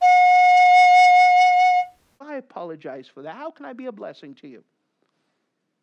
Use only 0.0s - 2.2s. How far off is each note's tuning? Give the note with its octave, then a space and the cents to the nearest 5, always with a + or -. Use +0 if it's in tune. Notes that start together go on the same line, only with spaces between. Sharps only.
F#5 -35